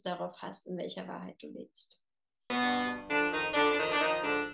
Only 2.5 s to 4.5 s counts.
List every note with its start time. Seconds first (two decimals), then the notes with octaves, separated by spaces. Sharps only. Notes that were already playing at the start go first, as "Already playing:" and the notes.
Already playing: B2 B3
2.62 G2
2.85 G2
3.08 D3 F3 D4
3.31 F2 D#3 D#4
3.54 F2 D3 D4
3.70 D4
3.77 D#3 F3 D#4
3.91 D4
4.00 D#3 F3 D#4
4.22 G#2 D3 D4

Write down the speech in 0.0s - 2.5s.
darauf hast, in welcher Wahrheit du lebst.